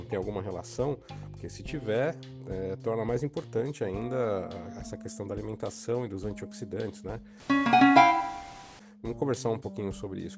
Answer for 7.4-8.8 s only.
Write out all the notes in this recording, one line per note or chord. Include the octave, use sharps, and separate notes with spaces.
C#4
A#3
F#5 G#5
C#4
E4 F5 G5